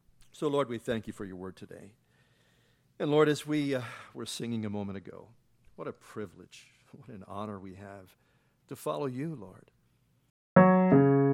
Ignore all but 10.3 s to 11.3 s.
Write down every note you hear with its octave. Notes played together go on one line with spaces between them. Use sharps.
F#3 C#5
C#3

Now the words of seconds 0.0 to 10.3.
So, Lord, we thank you for your word today. And Lord, as we uh, were singing a moment ago, what a privilege, what an honor we have to follow you, Lord,